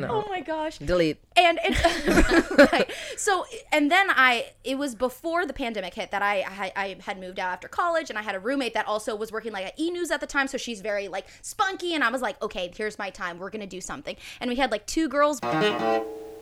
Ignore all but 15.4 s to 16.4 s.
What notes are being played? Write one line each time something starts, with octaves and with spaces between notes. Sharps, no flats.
A#2
D#3
G#3
A#2
A2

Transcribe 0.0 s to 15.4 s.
No. Oh my gosh. Delete. and it, right. so and then i it was before the pandemic hit that I, I i had moved out after college and i had a roommate that also was working like at e-news at the time so she's very like spunky and i was like okay here's my time we're gonna do something and we had like two girls